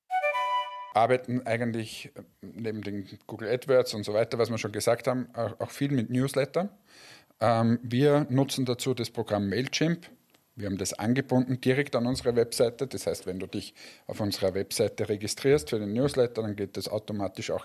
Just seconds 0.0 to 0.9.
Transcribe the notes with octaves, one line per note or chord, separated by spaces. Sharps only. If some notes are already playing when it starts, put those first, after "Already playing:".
F#5
D5
B5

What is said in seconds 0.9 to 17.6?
arbeiten eigentlich neben den Google AdWords und so weiter, was wir schon gesagt haben, auch viel mit Newsletter. Ähm, wir nutzen dazu das Programm Mailchimp. Wir haben das angebunden direkt an unsere Webseite. Das heißt, wenn du dich auf unserer Webseite registrierst für den Newsletter, dann geht das automatisch auch